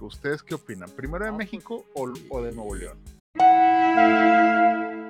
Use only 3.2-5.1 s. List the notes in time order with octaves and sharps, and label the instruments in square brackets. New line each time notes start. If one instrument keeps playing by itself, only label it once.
[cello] E4 [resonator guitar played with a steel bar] F#5
[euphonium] A3 [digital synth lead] F5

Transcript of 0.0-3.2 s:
¿Ustedes qué opinan? ¿Primero de No, pues, México o, o de Nuevo León?